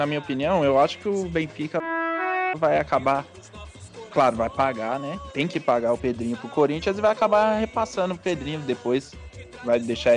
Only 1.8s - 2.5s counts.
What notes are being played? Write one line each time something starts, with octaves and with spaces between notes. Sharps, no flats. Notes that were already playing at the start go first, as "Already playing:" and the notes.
Already playing: E4
F#4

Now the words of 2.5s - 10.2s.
vai acabar. Claro, vai pagar, né? Tem que pagar o Pedrinho pro Corinthians e vai acabar repassando o Pedrinho depois. Vai deixar